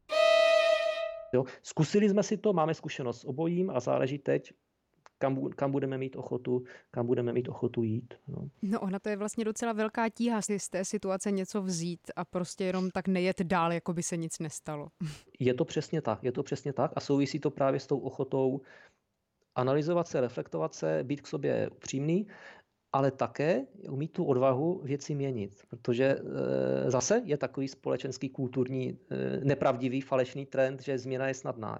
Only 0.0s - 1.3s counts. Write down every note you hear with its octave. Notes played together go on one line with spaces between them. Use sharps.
D#5 E5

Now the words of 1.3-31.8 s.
Jo? Zkusili jsme si to, máme zkušenost s obojím a záleží teď, kam, kam budeme mít ochotu, kam budeme mít ochotu jít. No. no ona to je vlastně docela velká tíha si z té situace něco vzít a prostě jenom tak nejet dál, jako by se nic nestalo. Je to přesně tak, je to přesně tak a souvisí to právě s tou ochotou analyzovat se, reflektovat se, být k sobě upřímný, ale také umít tu odvahu věci měnit, protože e, zase je takový společenský, kulturní, e, nepravdivý, falešný trend, že změna je snadná.